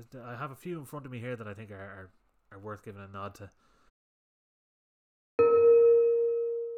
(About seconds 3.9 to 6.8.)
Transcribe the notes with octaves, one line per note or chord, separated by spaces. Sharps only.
A#4